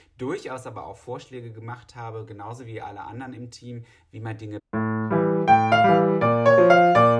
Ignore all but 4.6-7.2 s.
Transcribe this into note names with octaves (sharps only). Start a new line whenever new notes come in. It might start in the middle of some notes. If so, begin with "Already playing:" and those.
A2
E3 G3
A2 G5
F5
E3 G3
A#2 D5
C#5
F3
F5
A#2 D5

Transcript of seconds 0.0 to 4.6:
durchaus aber auch Vorschläge gemacht habe, genauso wie alle anderen im Team, wie man Dinge